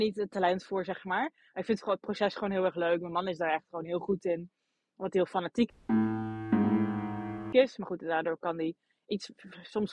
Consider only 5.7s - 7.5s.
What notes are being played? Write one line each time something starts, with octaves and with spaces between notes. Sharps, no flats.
A2
G#2
A2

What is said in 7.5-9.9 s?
is. Maar goed, daardoor kan hij iets soms